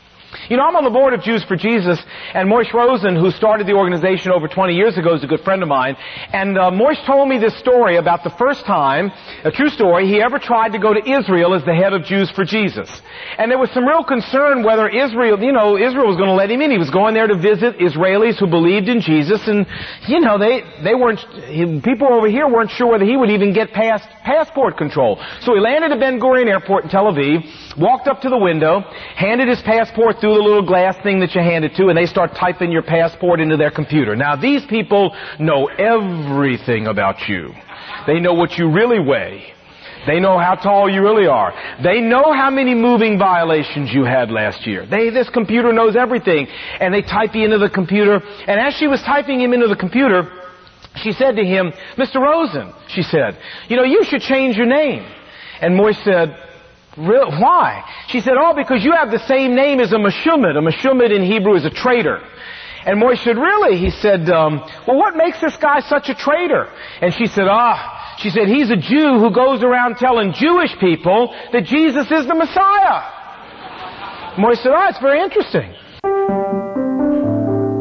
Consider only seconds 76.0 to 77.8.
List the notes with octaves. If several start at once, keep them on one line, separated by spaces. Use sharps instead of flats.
G4
G3
G3
C4
D4
A2
G4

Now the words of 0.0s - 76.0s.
You know, I'm on the board of Jews for Jesus, and Moish Rosen, who started the organization over 20 years ago, is a good friend of mine. And uh, Moish told me this story about the first time, a true story, he ever tried to go to Israel as the head of Jews for Jesus. And there was some real concern whether Israel, you know, Israel was going to let him in. He was going there to visit Israelis who believed in Jesus, and you know, they they weren't. People over here weren't sure whether he would even get past passport control. So he landed at Ben Gurion Airport in Tel Aviv, walked up to the window, handed his passport through the little glass thing that you hand it to and they start typing your passport into their computer. Now these people know everything about you. They know what you really weigh. They know how tall you really are. They know how many moving violations you had last year. They, this computer knows everything. And they type you into the computer. And as she was typing him into the computer, she said to him, Mr. Rosen, she said, you know, you should change your name. And Moish said, Real, why? She said, oh, because you have the same name as a Meshumad. A Meshumad in Hebrew is a traitor. And Moish said, really? He said, um, well, what makes this guy such a traitor? And she said, ah, she said, he's a Jew who goes around telling Jewish people that Jesus is the Messiah. Moish said, oh, it's very interesting.